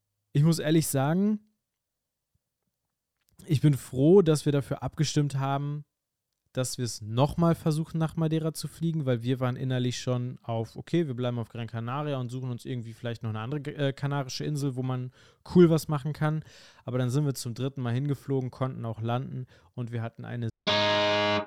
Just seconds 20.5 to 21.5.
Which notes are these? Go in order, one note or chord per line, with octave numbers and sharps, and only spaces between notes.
G#3 D#4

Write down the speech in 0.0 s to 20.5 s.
ich muss ehrlich sagen, ich bin froh, dass wir dafür abgestimmt haben, dass wir es nochmal versuchen, nach Madeira zu fliegen, weil wir waren innerlich schon auf, okay, wir bleiben auf Gran Canaria und suchen uns irgendwie vielleicht noch eine andere äh, kanarische Insel, wo man cool was machen kann. Aber dann sind wir zum dritten Mal hingeflogen, konnten auch landen und wir hatten eine